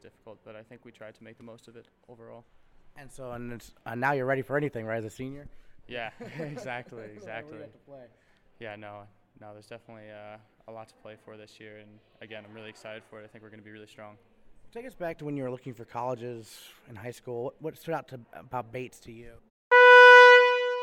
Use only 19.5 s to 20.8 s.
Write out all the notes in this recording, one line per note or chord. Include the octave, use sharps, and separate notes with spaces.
B4